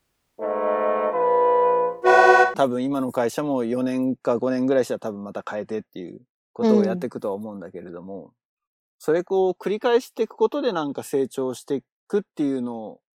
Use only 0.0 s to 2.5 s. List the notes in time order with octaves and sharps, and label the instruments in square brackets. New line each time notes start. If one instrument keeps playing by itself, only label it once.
[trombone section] G#2 B2 A3
A#1 F3 B4
[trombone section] A2 [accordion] F#4 B4